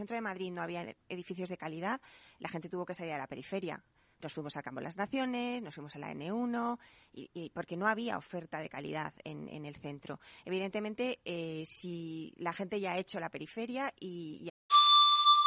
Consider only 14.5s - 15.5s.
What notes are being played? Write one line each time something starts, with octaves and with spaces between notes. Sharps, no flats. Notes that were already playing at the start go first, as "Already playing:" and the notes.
D6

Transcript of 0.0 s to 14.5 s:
centro de Madrid no había edificios de calidad, la gente tuvo que salir a la periferia. Nos fuimos a Campo de las Naciones, nos fuimos a la N1, y, porque no había oferta de calidad en, en el centro. Evidentemente, eh, si la gente ya ha hecho la periferia y, y